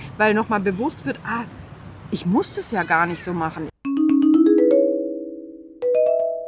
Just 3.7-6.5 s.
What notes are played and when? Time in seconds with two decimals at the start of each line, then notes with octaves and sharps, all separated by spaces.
3.85 C#4
3.97 D#4
4.10 C#4
4.23 D#4
4.34 E4
4.46 G#4
4.58 B4
4.71 C#5
5.82 B4
5.95 D#5
6.06 E5
6.20 E5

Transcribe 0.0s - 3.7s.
weil nochmal bewusst wird, ah, ich muss das ja gar nicht so machen.